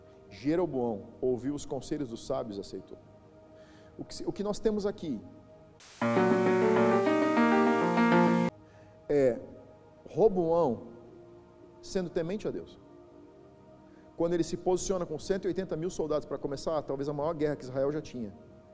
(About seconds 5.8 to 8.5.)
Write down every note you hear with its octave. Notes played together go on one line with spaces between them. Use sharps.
A#2
F#3
F#3
F#3
A3
A#2
G4
D#4
D#4
A#3
G4
A#3
F3
A#3
F3
F3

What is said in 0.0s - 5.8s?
Jeroboão ouviu os conselhos dos sábios e aceitou. O que, o que nós temos aqui